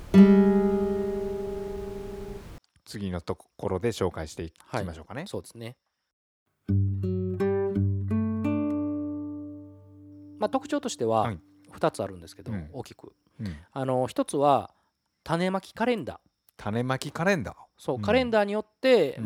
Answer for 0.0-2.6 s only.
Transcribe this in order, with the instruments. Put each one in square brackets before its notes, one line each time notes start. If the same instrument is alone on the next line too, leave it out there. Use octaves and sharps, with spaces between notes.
[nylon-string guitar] G3 G#3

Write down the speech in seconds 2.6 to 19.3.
次のところで紹介していきましょうかね、そうですねまあ特徴としてははい。2つあるんですけどうん。大きく。うん。あの1つは 種まきカレンダー。種まきカレンダー。そううん。カレンダーによってうん。